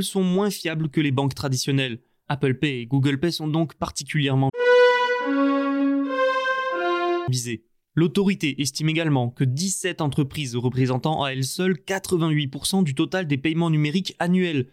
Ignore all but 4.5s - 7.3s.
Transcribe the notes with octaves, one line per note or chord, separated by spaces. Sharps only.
B4
C#4
C5
F4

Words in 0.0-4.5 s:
sont moins fiables que les banques traditionnelles. Apple Pay et Google Pay sont donc particulièrement